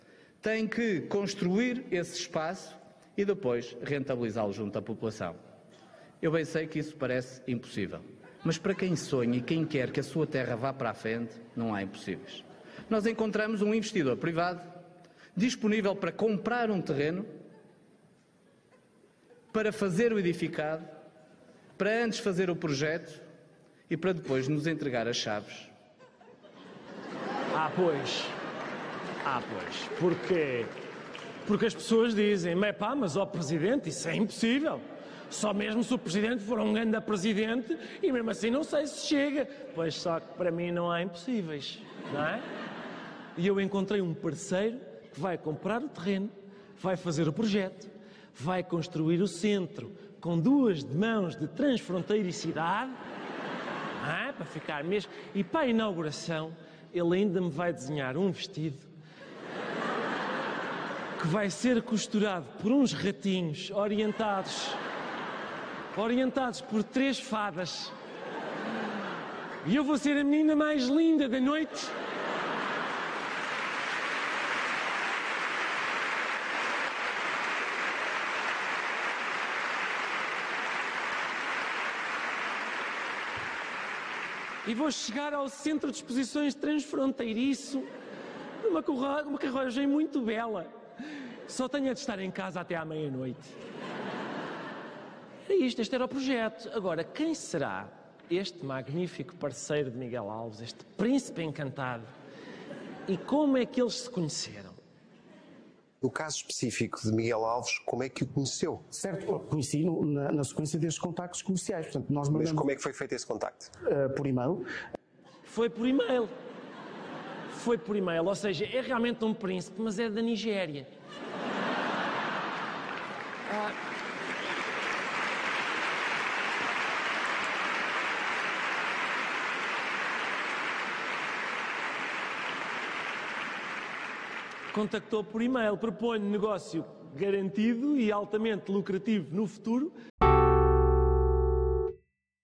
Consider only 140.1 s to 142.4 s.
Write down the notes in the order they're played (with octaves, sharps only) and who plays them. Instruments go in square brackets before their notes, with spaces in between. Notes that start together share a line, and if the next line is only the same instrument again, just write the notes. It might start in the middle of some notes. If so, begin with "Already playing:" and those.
[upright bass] C2 [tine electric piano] F#4 G4 A4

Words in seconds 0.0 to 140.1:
tem que construir esse espaço e depois rentabilizá-lo junto à população. Eu bem sei que isso parece impossível, mas para quem sonha e quem quer que a sua terra vá para a frente, não há impossíveis. Nós encontramos um investidor privado disponível para comprar um terreno, para fazer o edificado, para antes fazer o projeto e para depois nos entregar as chaves. Ah, pois. Ah, pois. Porquê? Porque as pessoas dizem, mas pá, mas ó Presidente, isso é impossível. Só mesmo se o Presidente for um grande Presidente e mesmo assim não sei se chega. Pois só que para mim não há impossíveis, não é? E eu encontrei um parceiro que vai comprar o terreno, vai fazer o projeto, vai construir o centro com duas mãos de transfronteiricidade, é? para ficar mesmo. E para a inauguração, ele ainda me vai desenhar um vestido que vai ser costurado por uns ratinhos orientados orientados por três fadas. E eu vou ser a menina mais linda da noite. E vou chegar ao centro de exposições transfronteiriço numa uma carruagem muito bela. Só tenho de estar em casa até à meia-noite. Era isto, este era o projeto. Agora, quem será este magnífico parceiro de Miguel Alves, este príncipe encantado? E como é que eles se conheceram? No caso específico de Miguel Alves, como é que o conheceu? Certo, conheci no, na, na, sequência destes contactos comerciais. Portanto, nós mandamos, Mas como é que foi feito esse contacto? Uh, por e-mail. Foi por e-mail. Foi por e-mail, ou seja, é realmente um príncipe, mas é da Nigéria. Ah, contactou por e-mail, propõe negócio garantido e altamente lucrativo no futuro,